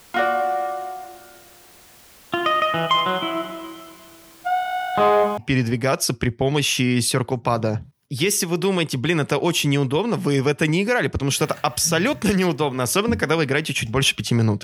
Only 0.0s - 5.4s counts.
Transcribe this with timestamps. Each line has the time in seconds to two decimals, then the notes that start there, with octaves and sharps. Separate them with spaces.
0.14 F4 F#4 D5
2.34 F4
2.46 D#5
2.62 D#5
2.74 E3
2.91 C6
3.06 F#3
3.22 E4
4.46 F#5
4.98 G#3